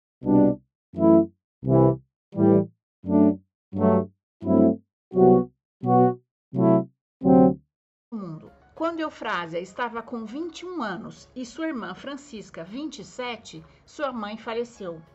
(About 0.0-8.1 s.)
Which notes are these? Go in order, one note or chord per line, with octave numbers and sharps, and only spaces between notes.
C2 B2 G3 D4
F#2 E3 A3 E4
C2 C3 E3
A2 E3 G3
F#2 F#3 A3 D4
G2 F#3 A3
G2 F#3 A3 C4 E4
C2 C3 F#3 B3 F#4
B2 F#3 B3 F#4
C3 F#3 A3 E4
D2 C3 F#3 C4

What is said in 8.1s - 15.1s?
mundo. Quando Eufrásia estava com 21 anos e sua irmã Francisca 27, sua mãe faleceu.